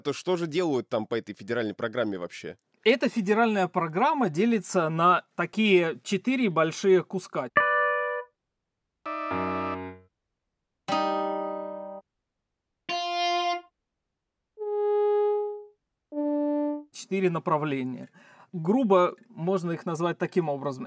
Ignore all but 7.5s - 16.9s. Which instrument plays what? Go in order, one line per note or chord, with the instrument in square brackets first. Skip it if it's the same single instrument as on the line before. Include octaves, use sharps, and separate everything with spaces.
[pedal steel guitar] B4 D5
[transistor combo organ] D#4 D5 E5
[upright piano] F#2
[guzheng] G3 D#4
[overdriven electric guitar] F4
[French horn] G#4
D4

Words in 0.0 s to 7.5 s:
то что же делают там по этой федеральной программе вообще? Эта федеральная программа делится на такие четыре большие куска,